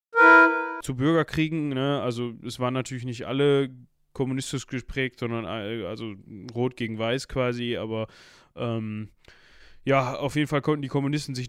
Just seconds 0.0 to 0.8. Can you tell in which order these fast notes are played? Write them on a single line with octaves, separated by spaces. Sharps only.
A#4 B4 E4